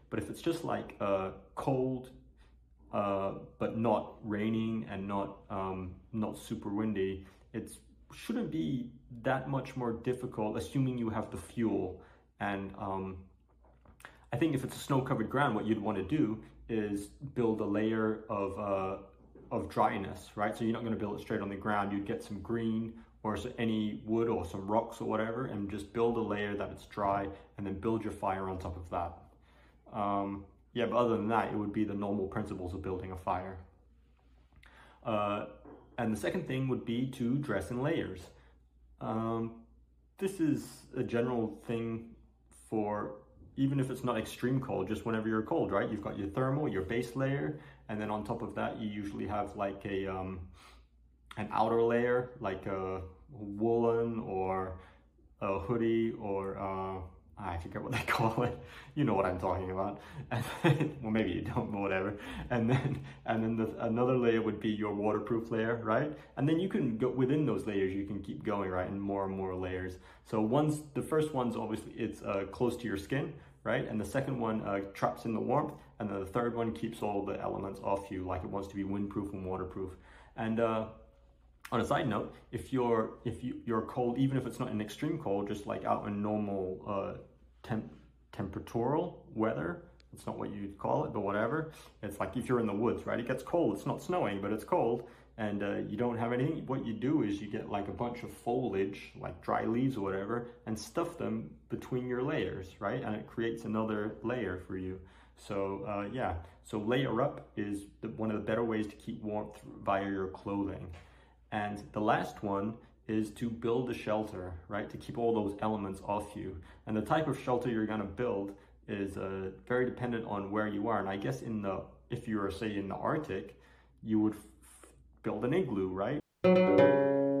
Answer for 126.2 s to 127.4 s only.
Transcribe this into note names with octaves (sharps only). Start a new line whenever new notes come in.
F#3
F#3
G2
C#3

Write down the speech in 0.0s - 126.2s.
But if it's just like uh, cold, uh, but not raining and not um, not super windy, it shouldn't be that much more difficult, assuming you have the fuel and um, I think if it's a snow-covered ground, what you'd want to do is build a layer of uh, of dryness, right? So you're not going to build it straight on the ground. You'd get some green or any wood or some rocks or whatever, and just build a layer that it's dry, and then build your fire on top of that. Um, yeah, but other than that, it would be the normal principles of building a fire. Uh, and the second thing would be to dress in layers. Um, this is a general thing for even if it's not extreme cold, just whenever you're cold, right? You've got your thermal, your base layer, and then on top of that, you usually have like a um, an outer layer, like a woolen or a hoodie or uh, I forget what they call it. You know what I'm talking about. And then, well, maybe you don't, but whatever. And then, and then the, another layer would be your waterproof layer, right? And then you can go within those layers. You can keep going, right, and more and more layers. So once the first one's obviously it's uh, close to your skin, right? And the second one uh, traps in the warmth, and then the third one keeps all the elements off you, like it wants to be windproof and waterproof. And uh, on a side note, if you're if you, you're cold, even if it's not an extreme cold, just like out in normal uh, temp temperatural weather, it's not what you'd call it, but whatever. It's like if you're in the woods, right? It gets cold. It's not snowing, but it's cold, and uh, you don't have anything. What you do is you get like a bunch of foliage, like dry leaves or whatever, and stuff them between your layers, right? And it creates another layer for you. So uh, yeah, so layer up is the, one of the better ways to keep warmth via your clothing. And the last one is to build a shelter, right? To keep all those elements off you. And the type of shelter you're gonna build is uh, very dependent on where you are. And I guess in the, if you were say in the Arctic, you would build an igloo, right?